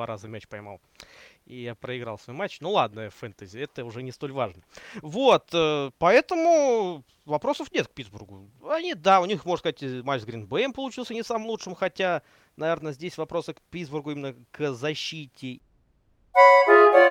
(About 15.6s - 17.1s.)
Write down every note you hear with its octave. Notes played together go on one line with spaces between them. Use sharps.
C#5 F#5 B5
F4 G#4 E5
F4 C#5 D5 F#5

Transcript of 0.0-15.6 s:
раза мяч поймал. И я проиграл свой матч. Ну ладно, фэнтези, это уже не столь важно. Вот, э, поэтому вопросов нет к Питтсбургу. Они, да, у них, можно сказать, матч с Гринбэем получился не самым лучшим, хотя, наверное, здесь вопросы к Питтсбургу именно к защите.